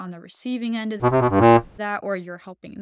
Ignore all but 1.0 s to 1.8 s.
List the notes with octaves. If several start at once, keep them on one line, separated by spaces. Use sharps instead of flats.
B2
C3
B2
G2
A#2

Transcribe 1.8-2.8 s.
that, or you're helping